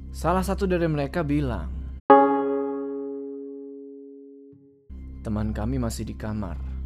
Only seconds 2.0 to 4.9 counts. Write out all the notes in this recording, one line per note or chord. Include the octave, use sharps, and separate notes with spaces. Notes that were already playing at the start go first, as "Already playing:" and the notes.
C#4 G#4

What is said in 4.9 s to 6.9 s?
teman kami masih di kamar.